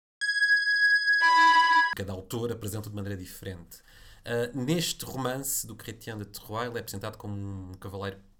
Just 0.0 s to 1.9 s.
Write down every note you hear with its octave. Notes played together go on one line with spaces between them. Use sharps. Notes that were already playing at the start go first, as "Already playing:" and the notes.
G#6
B5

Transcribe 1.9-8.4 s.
Cada autor apresenta de maneira diferente. Uh, neste romance do Chrétien de Troyes, ele é apresentado como um cavaleiro